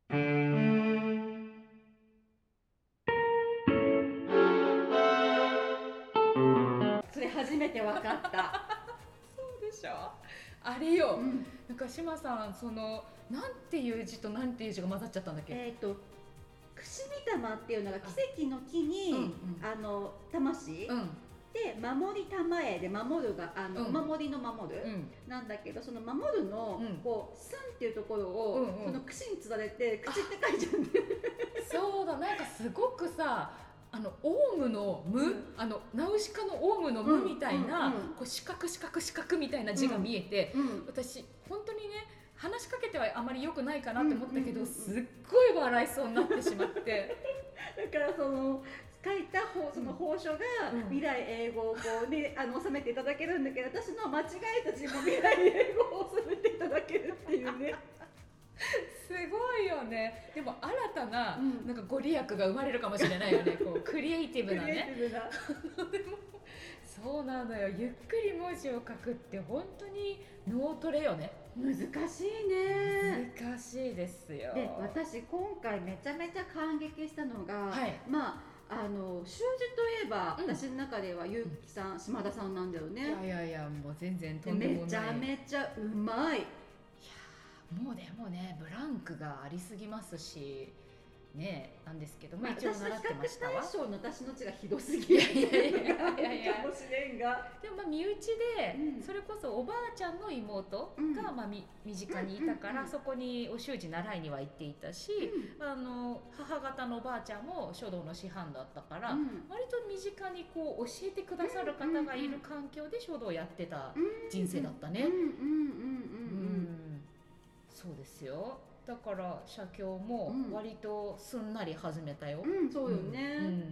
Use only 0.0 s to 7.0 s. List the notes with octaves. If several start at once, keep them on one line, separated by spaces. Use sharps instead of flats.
D3
A3
A#4
C#4 E4 A4 C#5
F#3 C#4 D4 F4 G4 A4
C4 A4 C5 E5 F#5
A4
C3
B2
G#3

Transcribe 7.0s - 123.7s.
それ初めて分かった。そうでしょ？あれよ、うん。なんか島さんそのなんていう字となんていう字が混ざっちゃったんだっけ、えっ、と串見玉っていうのが奇跡の木に、うんうん。あの魂、うんで守り玉へで守るがあの、うん。お守りの守る、うん。なんだけどその守るの、うん。こう寸っていうところを、うんうん。その串につられて口って書いちゃうんでそうだ。なんかすごくさあのオウムの無、うん。あのナウシカのオウムの無みたいな、こう四角四角四角みたいな字が見えて、うん。私本当にね話しかけてはあまり良くないかなって思ったけど、すっごい笑いそうになってしまって。だからその書いた方その法書がうん。未来英語をこうね あの収めていただけるんだけど私の間違えた字も未来英語を収めていただけるっていうね。すごいよね。でも新たな,、うん。なんかご利益が生まれるかもしれないよね。こうクリエイティブなね。そうなのよ。ゆっくり文字を書くって本当に脳トレよね。難しいね。難しいですよ。で私今回めちゃめちゃ感激したのが、はい。まああの習字といえば、うん。私の中では結城さん、島田さんなんだよいねやいやいやもう全然とでんでもない。めちゃめちゃうまい。いやーもうでもねブランクがありすぎますしねなんですけどまあ一応習ってま較したわ。対象の私の字がひどすぎるいうのがあるかもしれんが。でもまあ身内で、うん。それこそおばあちゃんの妹が、うん。まあ、み身近にいたから、うんうんうんそこにお習字習いには行っていたし、あの母方のおばあちゃんも書道の師範だったから、うん。割と身近にこう教えてくださる方がいる環境で書道をやってたうん。人生だったね。うんうんうんうんううんん。そうですよだから写経もうん。割とすんなり始めたよ、うんそうよね、うんうん